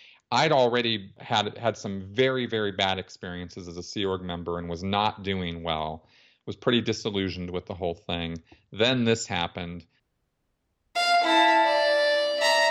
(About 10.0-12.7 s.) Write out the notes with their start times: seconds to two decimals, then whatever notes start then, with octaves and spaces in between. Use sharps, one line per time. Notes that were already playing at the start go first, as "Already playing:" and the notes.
10.95 F5
11.24 E4 A5
11.65 D5
12.40 E5 A#5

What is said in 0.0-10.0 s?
I'd already had had some very, very bad experiences as a Sea Org member and was not doing well. Was pretty disillusioned with the whole thing. Then this happened.